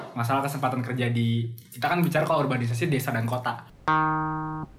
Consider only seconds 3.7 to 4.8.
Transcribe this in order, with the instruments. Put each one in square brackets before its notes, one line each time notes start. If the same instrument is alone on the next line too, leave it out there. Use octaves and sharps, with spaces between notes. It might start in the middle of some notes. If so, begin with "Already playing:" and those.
[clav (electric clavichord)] D#3